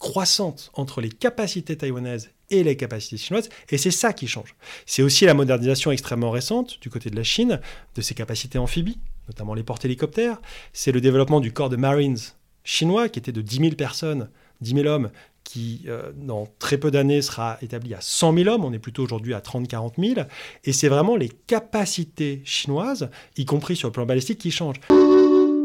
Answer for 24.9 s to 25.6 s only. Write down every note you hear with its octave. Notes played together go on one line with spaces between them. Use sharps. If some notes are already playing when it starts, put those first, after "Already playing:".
Already playing: D4 F#4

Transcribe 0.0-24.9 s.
croissante entre les capacités taïwanaises et les capacités chinoises, et c'est ça qui change. C'est aussi la modernisation extrêmement récente du côté de la Chine de ses capacités amphibies, notamment les porte-hélicoptères. C'est le développement du corps de Marines chinois, qui était de 10 000 personnes, 10 000 hommes, qui, euh, dans très peu d'années, sera établi à 100 000 hommes. On est plutôt aujourd'hui à 30-40 000. Et c'est vraiment les capacités chinoises, y compris sur le plan balistique, qui changent.